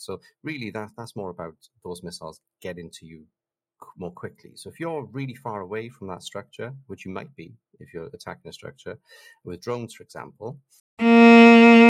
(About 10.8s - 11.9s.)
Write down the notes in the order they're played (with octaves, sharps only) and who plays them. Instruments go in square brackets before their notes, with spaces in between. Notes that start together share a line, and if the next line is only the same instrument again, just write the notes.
[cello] A#3